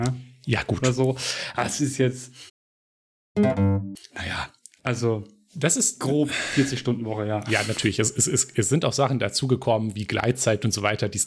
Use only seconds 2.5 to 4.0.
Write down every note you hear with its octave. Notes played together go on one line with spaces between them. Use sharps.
G#3
C3
E2
G2